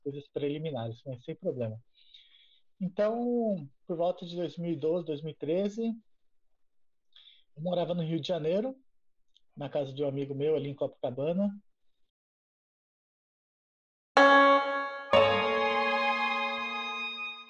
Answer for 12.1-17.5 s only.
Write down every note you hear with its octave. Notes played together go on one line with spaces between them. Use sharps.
C#4
A#3 A4 C#5 G#5 C6 D#6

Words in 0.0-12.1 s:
coisas preliminares, mas sem problema. Então, por volta de 2012, 2013, eu morava no Rio de Janeiro, na casa de um amigo meu ali em Copacabana.